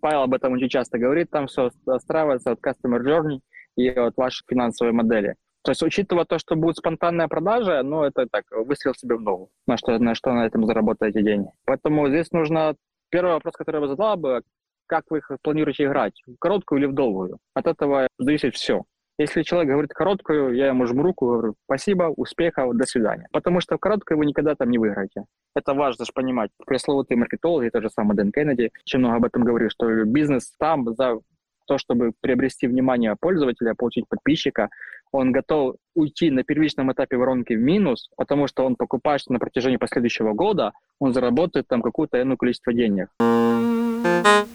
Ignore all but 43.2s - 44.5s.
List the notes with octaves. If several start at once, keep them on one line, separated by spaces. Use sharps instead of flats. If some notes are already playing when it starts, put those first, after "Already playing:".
Already playing: A#2 A#3
F3
G#3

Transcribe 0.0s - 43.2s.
Павел об этом очень часто говорит, там все отстраивается от customer journey и от вашей финансовой модели. То есть, учитывая то, что будет спонтанная продажа, ну, это так, выстрел себе в ногу, на что, на что на этом заработаете деньги. Поэтому здесь нужно... Первый вопрос, который я бы задала бы, как вы их планируете играть, в короткую или в долгую? От этого зависит все. Если человек говорит короткую, я ему жму руку, говорю спасибо, успехов, до свидания. Потому что в короткой вы никогда там не выиграете. Это важно же понимать. Пресловутые маркетологи, тот же самый Дэн Кеннеди, очень много об этом говорит, что бизнес там за то, чтобы приобрести внимание пользователя, получить подписчика, он готов уйти на первичном этапе воронки в минус, потому что он покупает что на протяжении последующего года, он заработает там какое-то иное количество денег.